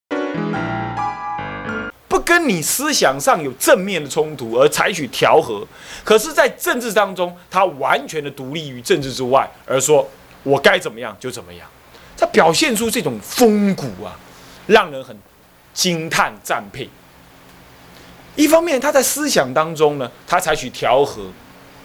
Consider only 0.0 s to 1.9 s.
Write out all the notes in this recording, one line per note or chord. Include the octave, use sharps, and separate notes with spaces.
C#4 D4 F#4 A#4 B4
E3 G#3
A#1 E4 G5 F6
G#5 B5 D6
G1
G1 A3 F6